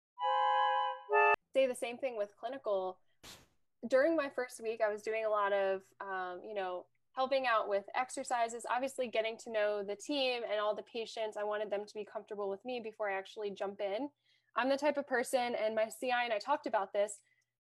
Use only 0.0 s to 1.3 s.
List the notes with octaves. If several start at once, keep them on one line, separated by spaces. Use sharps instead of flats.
C5 G#5 B5
G#4 D5 F5 A5